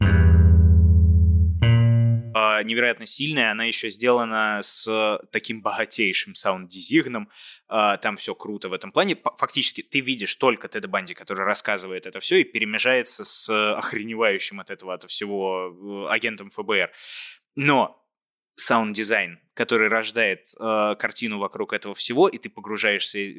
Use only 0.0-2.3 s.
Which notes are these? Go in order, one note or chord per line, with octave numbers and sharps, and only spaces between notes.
E2 G2
A#2